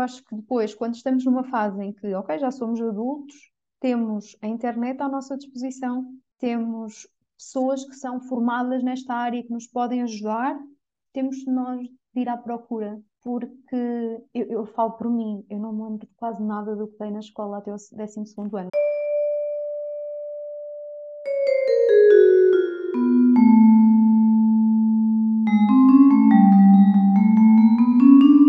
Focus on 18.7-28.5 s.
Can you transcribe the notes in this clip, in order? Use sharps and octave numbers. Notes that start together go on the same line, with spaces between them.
D5
C#5
C5
A#4
G#4
F#4
F4
B3
A3
G#3
C4
C#4
A3
G3
G3
G#3
G3
A3
A3
A#3
B3
C#4
D4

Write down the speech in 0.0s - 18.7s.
acho que depois, quando estamos numa fase em que, ok, já somos adultos, temos a internet à nossa disposição, temos pessoas que são formadas nesta área e que nos podem ajudar, temos nós de ir à procura porque eu, eu, falo por mim, eu não me lembro de quase nada do que dei na escola até o 12 ano.